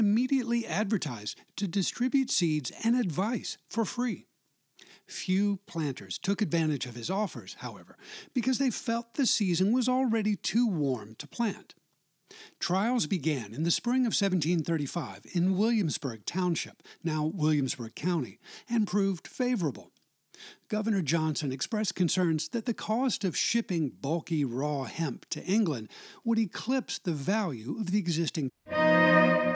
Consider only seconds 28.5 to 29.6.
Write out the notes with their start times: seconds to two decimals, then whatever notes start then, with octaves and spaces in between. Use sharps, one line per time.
28.71 F3 B3 D#4 C5 D#5